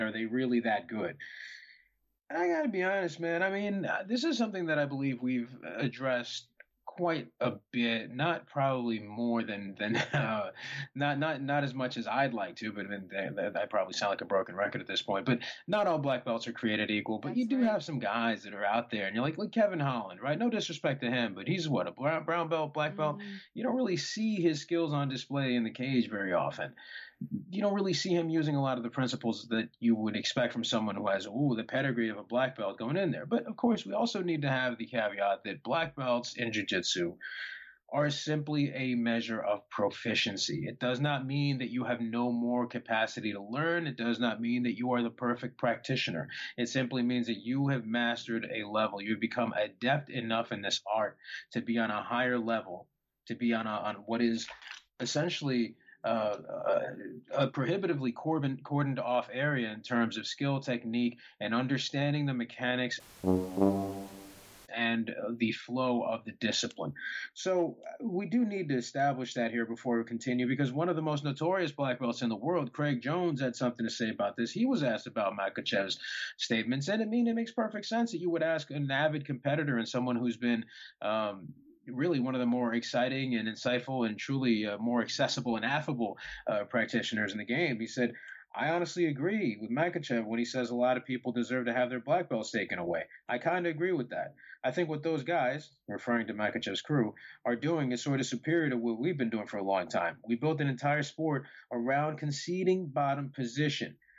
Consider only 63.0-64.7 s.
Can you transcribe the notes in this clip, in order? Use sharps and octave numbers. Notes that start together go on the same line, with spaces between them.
F#2
G2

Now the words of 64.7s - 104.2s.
and uh, the flow of the discipline. So uh, we do need to establish that here before we continue, because one of the most notorious black belts in the world, Craig Jones, had something to say about this. He was asked about Makhachev's statements, and I mean it makes perfect sense that you would ask an avid competitor and someone who's been um, really one of the more exciting and insightful and truly uh, more accessible and affable uh, practitioners in the game. He said, I honestly agree with Makhachev when he says a lot of people deserve to have their black belts taken away. I kind of agree with that. I think what those guys, referring to Makhachev's crew, are doing is sort of superior to what we've been doing for a long time. We built an entire sport around conceding bottom position.